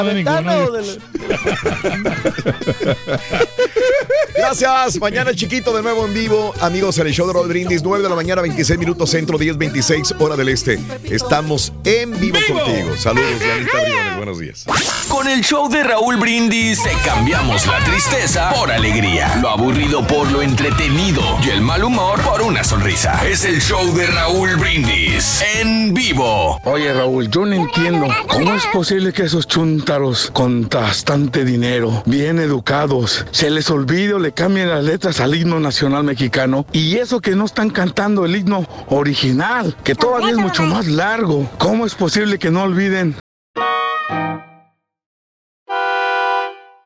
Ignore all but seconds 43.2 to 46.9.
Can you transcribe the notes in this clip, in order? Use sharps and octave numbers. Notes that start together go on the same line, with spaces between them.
A#4 D#5 F#5 C#6
G#2 E3 D#4 G5
F4 G4 B4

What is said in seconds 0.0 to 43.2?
no, ventana ninguno. o de la... Gracias. Mañana chiquito de nuevo en vivo. Amigos, en el show de Roll Brindis, 9 de la mañana, 26 minutos centro, 10, 26 hora del este. Estamos en vivo, contigo. Saludos, Dianita Briones. Buenos días. Con el show de Raúl Brindis te cambiamos la tristeza por alegría, lo aburrido por lo entretenido y el mal humor por una sonrisa. Es el show de Raúl Brindis en vivo. Oye Raúl, yo no entiendo cómo es posible que esos chúntaros con bastante dinero, bien educados, se les olvide o le cambien las letras al himno nacional mexicano y eso que no están cantando el himno original, que todavía es mucho más largo. ¿Cómo es posible que no olviden